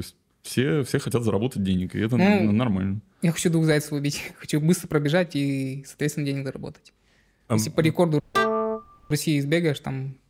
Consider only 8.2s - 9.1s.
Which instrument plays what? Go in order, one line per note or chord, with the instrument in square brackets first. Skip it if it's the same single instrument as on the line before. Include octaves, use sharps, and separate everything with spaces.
[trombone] A3 [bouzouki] G4